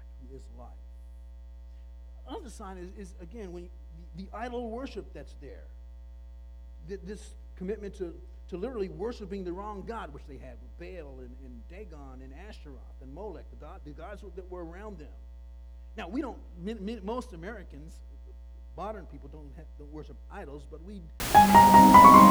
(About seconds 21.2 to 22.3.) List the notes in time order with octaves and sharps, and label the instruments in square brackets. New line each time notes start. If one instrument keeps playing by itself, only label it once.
[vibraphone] G3 [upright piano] G#5
[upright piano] A#5
[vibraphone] C4 D#4 [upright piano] A#5
[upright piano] B5
C#6
[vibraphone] G3 [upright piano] C6